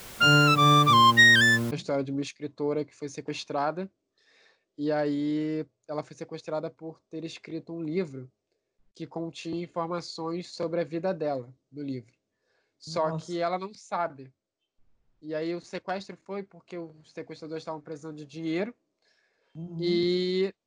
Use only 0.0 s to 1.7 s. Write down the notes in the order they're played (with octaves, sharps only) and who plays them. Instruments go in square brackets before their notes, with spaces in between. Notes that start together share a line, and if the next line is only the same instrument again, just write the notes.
[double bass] D3 [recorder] F6
[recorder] E6
[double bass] D3 [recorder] D6
[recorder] D6
[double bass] A#2 [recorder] C6
[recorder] A#6
G6
A6